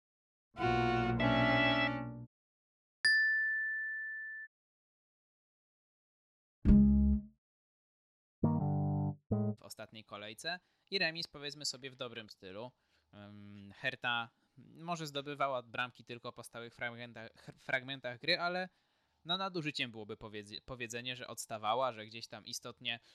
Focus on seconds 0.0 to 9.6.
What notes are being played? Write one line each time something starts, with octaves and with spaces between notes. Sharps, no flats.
B1 A#2 F4 F#4
C#4 D4 E5
A6
C#2 G#3
G2 D#3 A#3
G2 D3
A2 G#3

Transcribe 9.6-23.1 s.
w ostatniej kolejce. I remis powiedzmy sobie w dobrym stylu. Hertha może zdobywała bramki tylko po stałych fragmentach, fragmentach gry, ale no nadużyciem byłoby powiedzenie, że odstawała, że gdzieś tam istotnie